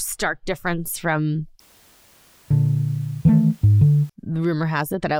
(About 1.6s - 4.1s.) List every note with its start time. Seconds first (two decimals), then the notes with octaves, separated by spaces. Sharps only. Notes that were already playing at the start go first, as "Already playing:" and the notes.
2.50 A#2 D3
3.25 D#3 E3 G#3 A3
3.63 G#2
3.81 D3